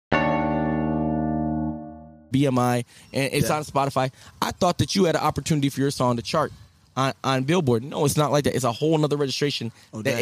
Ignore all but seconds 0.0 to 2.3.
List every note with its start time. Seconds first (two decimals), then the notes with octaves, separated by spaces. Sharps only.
0.12 D#2 D4 C#5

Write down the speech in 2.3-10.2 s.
BMI and it's Yeah. on Spotify, I thought that you had an opportunity for your song to chart on, on Billboard. No, it's not like that. It's a whole nother registration Oh, that dang.